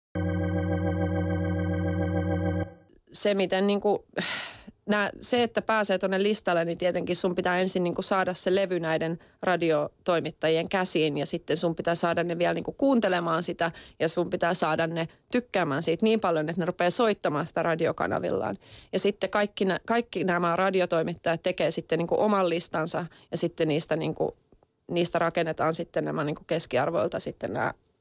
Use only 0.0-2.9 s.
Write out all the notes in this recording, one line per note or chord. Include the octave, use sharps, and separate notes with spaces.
F#2 F3 D#4 B4 C#5 G5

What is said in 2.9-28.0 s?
se, miten niin kuin, nää, se, että pääsee tuonne listalle, niin tietenkin sun pitää ensin niin kuin saada se levy näiden radiotoimittajien käsiin ja sitten sun pitää saada ne vielä niin kuin kuuntelemaan sitä ja sun pitää saada ne tykkäämään siitä niin paljon, että ne rupeaa soittamaan sitä radiokanavillaan. Ja sitten kaikki, kaikki nämä radiotoimittajat tekee sitten niin kuin oman listansa ja sitten niistä, niin kuin, niistä rakennetaan sitten nämä niin kuin keskiarvoilta sitten nämä,